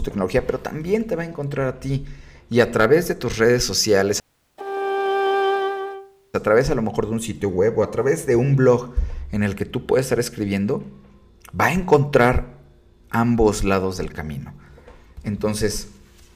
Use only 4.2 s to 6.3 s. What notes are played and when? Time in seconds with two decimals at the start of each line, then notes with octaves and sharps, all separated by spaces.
4.65 G4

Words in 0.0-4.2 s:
de tecnología, pero también te va a encontrar a ti. Y a través de tus redes sociales,